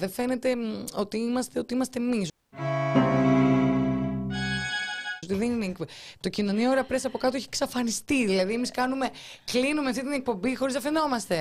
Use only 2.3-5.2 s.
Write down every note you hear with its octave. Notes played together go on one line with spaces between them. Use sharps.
C#3 E4
C2 C3 C4
F#5 G#5 G#6